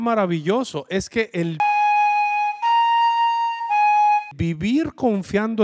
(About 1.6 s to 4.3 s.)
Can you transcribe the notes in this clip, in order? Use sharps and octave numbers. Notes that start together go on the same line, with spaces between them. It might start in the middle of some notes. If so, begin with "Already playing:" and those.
Already playing: G#5
A#5
G#5